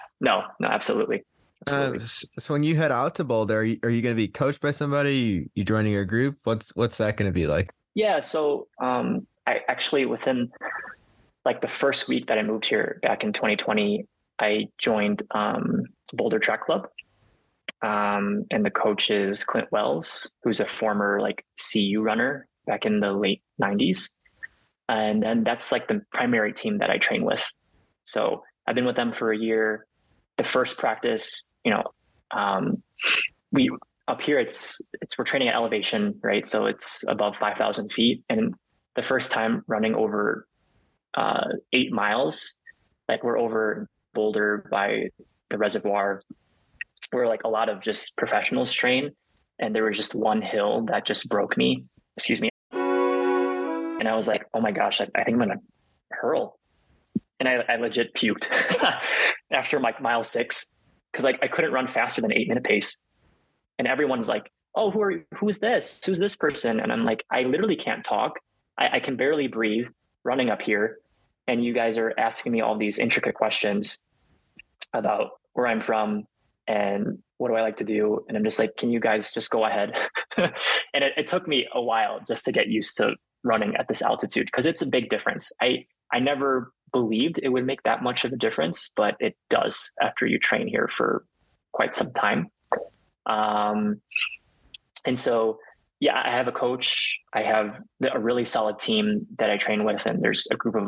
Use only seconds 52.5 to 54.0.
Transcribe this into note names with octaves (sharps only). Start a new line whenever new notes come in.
C#4 F#4 B4
E4